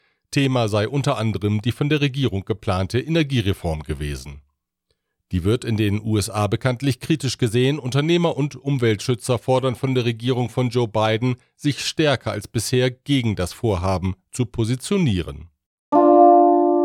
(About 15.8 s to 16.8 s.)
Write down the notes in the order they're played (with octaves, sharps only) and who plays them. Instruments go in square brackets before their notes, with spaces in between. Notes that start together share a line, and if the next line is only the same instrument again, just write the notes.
[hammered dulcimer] D4 F4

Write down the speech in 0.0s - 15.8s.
Thema sei unter anderem die von der Regierung geplante Energiereform gewesen. Die wird in den USA bekanntlich kritisch gesehen. Unternehmer und Umweltschützer fordern von der Regierung von Joe Biden, sich stärker als bisher gegen das Vorhaben zu positionieren.